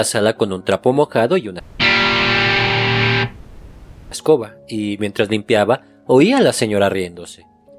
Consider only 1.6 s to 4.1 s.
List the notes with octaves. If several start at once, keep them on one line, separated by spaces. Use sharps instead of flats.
A#2 G3